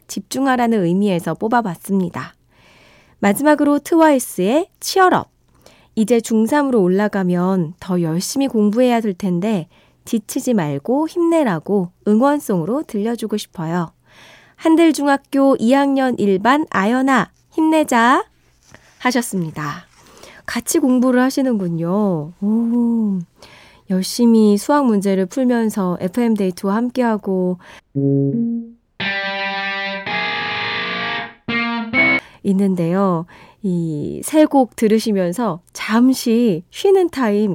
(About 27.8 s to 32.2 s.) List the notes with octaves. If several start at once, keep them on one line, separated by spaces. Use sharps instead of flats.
C#3
A#3
G3
A#3 G#4
A#3
C4 E4 C#7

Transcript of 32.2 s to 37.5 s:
있는데요. 이세곡 들으시면서 잠시 쉬는 타임